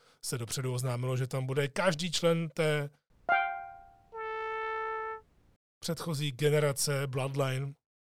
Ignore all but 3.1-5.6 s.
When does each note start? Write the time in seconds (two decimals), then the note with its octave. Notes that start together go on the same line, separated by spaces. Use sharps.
3.29 F5 G5
4.14 A4